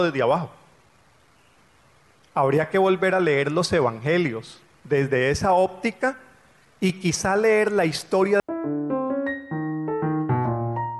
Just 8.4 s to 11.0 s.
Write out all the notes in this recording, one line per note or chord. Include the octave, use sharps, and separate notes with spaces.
E4
D3
C4
C#4
A#6
D#3
A4
D#3
B2
A#2
A#5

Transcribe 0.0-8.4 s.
desde abajo. Habría que volver a leer los evangelios desde esa óptica y quizá leer la historia